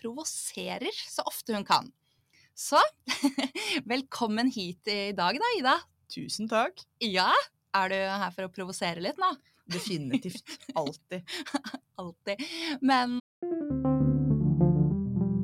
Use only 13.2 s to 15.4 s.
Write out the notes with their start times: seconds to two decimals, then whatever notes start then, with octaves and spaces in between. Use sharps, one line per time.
13.43 F4
13.51 E4
13.61 D4
13.70 D2 C4
13.85 D3 C4
14.01 D2 B3
14.15 D3
14.30 D2 A3
14.41 F3
14.45 D3 E3
14.61 D2 F3
14.76 D3
14.90 E2 G3
15.06 B2
15.16 F3
15.21 G3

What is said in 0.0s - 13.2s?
provoserer så ofte hun kan. Så velkommen hit i dag da, Ida. Tusen takk. Ja, er du her for å provosere litt nå? Definitivt. Alltid. Alltid. Men